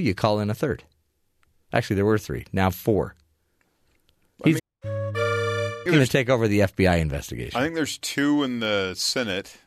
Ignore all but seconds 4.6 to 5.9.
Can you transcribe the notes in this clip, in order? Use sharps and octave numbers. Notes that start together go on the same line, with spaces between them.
G#2 C#5
A#4 D5 D6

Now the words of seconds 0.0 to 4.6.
You call in a third. Actually, there were three. Now four. He's